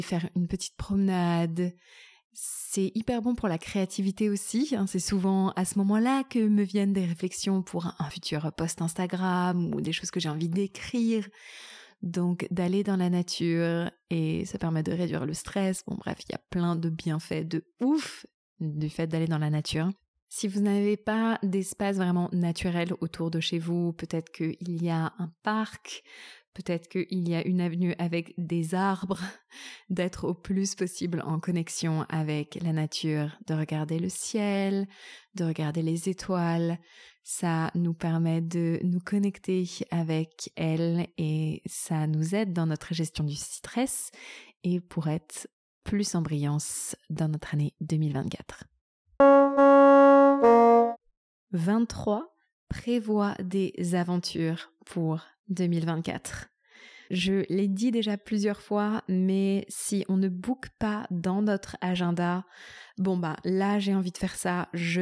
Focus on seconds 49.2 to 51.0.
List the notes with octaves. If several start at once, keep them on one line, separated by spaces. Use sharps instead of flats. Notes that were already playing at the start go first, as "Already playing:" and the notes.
Already playing: C#4
C#4
A#3